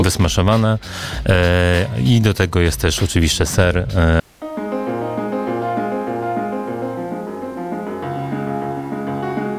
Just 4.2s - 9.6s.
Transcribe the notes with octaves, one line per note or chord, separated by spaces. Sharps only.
D#4
G#3
C4
A#2
D#4
G#3
C4
A#2
F4
G#3
C4
A#2
F4
G#3
C4
A#2
C4
F3
G#3
F#2
C4
F3
G#3
F#2
C#2
C#3
G#3
C#2
C#2
C#3
G#3
C#2
F#4
G#3